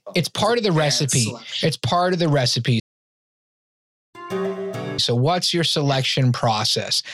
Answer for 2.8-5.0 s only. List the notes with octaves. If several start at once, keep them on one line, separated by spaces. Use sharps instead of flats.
F4
F#3 D#4 G4
E5
B2 D3 F#3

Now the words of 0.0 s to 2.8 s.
It's part of the recipe. selection. It's part of the recipe.